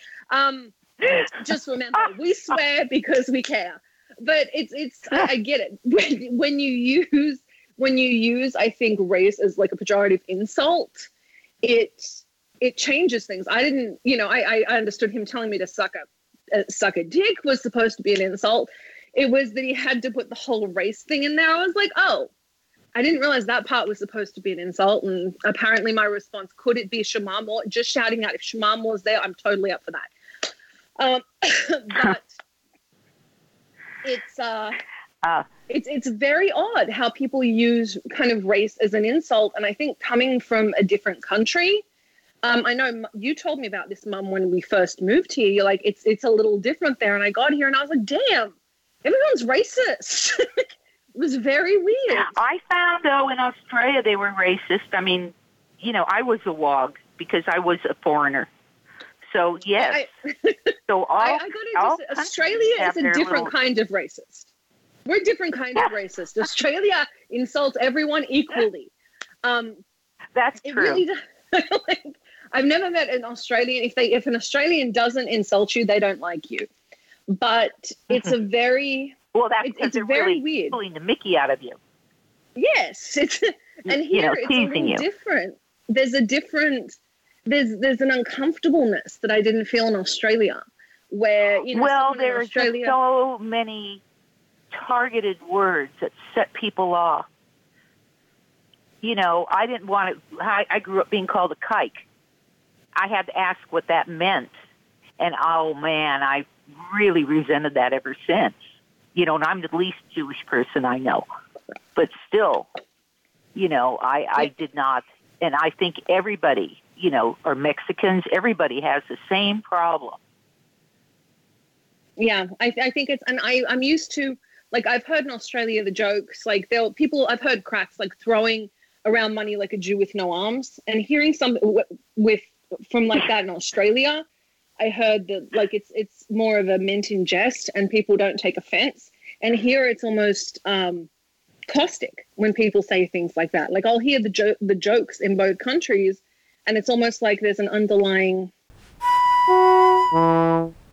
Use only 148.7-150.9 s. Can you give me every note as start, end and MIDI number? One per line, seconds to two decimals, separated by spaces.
149.02 150.54 83
149.49 150.01 66
150.13 150.64 52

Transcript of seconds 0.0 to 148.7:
Um, just remember, we swear because we care. But it's it's I, get it. When, when you use when you use I think race as like a pejorative insult, it it changes things. I didn't, you know, I I understood him telling me to suck a uh, suck a dick was supposed to be an insult. It was that he had to put the whole race thing in there. I was like, oh, I didn't realize that part was supposed to be an insult. And apparently, my response could it be Shemar Moore? Just shouting out if Shemar Moore's there, I'm totally up for that. Um, but it's uh, Uh, it's it's very odd how people use kind of race as an insult. And I think coming from a different country, um, I know you told me about this, Mum, when we first moved here. You're like, it's it's a little different there. And I got here and I was like, damn, everyone's racist. it was very weird. I found though in Australia they were racist. I mean, you know, I was a wog because I was a foreigner. So yes, I, so all, I, I gotta all just, Australia is a different little- kind of racist. We're a different kind of racist. Australia insults everyone equally. Um, That's true. really like, I've never met an Australian. If they, if an Australian doesn't insult you, they don't like you. But it's a very well, that's it's- it's they're very really weird. pulling the Mickey out of you. yes. It's and You here know, it's a you. different. There's a different. There's there's an uncomfortableness that I didn't feel in Australia, where you know well, there's Australia. so many targeted words that set people off. You know, I didn't want to. I, I grew up being called a kike. I had to ask what that meant, and oh man, I really resented that ever since. You know, and I'm the least Jewish person I know, but still, you know, I I did not, and I think everybody, you know, or Mexicans, everybody has the same problem. Yeah, I, I think it's, and I, I'm used to, like, I've heard in Australia the jokes, like, they'll, people, I've heard cracks, like, throwing around money like a Jew with no arms, and hearing some w- with, from like that in Australia, I heard that, like, it's, it's more of a mint in jest, and people don't take offense. And here it's almost, um, caustic when people say things like that. Like, I'll hear the jo- the jokes in both countries, and it's almost like there's an underlying